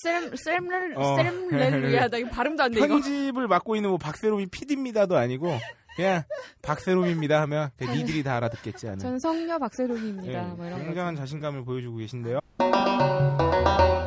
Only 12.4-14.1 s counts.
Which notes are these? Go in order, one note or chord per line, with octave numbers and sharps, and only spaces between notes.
F#3 B3
G3
B3
G3
C#3 F#3
C#3
E2 E3
F#3
E2
G3
E2 F#3